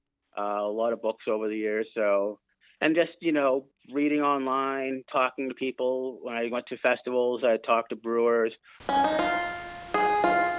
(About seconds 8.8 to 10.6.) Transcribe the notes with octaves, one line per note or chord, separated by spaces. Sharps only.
C#4
D#4
F4
G#4
F4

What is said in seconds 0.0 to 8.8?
uh, a lot of books over the years, so and just you know reading online, talking to people. When I went to festivals, I talked to brewers,